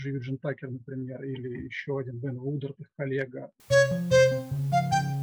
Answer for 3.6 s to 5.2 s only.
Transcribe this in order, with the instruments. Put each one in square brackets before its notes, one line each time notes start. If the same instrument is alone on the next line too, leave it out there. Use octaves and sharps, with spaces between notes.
[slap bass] C3 [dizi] C#5
[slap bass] F3
[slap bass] C3 [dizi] C5
[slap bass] C4
C#3
[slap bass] F3 [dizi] F5
[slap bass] C#3 [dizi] G5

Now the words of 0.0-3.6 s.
же Юджин Такер, например, или еще один Бен Вудерт, их коллега,